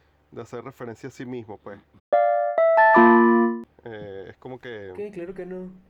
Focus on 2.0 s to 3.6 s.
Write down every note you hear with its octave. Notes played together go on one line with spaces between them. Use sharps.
D5 F5
E5
A5 A6
A#3 F4 B5 D6 A6